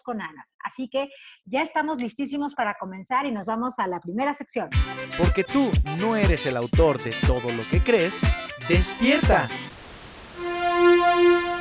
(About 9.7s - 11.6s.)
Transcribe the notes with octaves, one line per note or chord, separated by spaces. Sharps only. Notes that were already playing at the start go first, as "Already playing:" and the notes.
F4